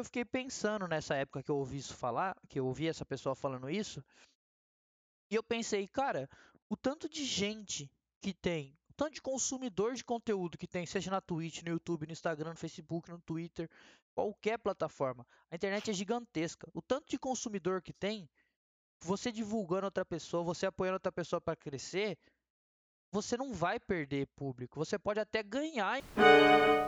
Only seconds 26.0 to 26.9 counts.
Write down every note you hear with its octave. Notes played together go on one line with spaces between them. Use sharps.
D3 G#3 D#5 F#5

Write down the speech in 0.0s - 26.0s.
fiquei pensando nessa época que eu ouvi isso falar, que eu ouvi essa pessoa falando isso, e eu pensei, cara, o tanto de gente que tem, o tanto de consumidor de conteúdo que tem, seja na Twitch, no YouTube, no Instagram, no Facebook, no Twitter, qualquer plataforma. A internet é gigantesca. O tanto de consumidor que tem, você divulgando outra pessoa, você apoiando outra pessoa para crescer, você não vai perder público. Você pode até ganhar,